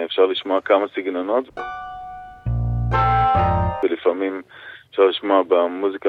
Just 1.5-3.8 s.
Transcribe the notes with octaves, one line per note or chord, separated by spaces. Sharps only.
F#5 D6
A#1
A4 C5 G5
G#1 F2 D5 D#5 A#5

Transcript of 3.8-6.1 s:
ולפעמים אפשר לשמוע במוזיקה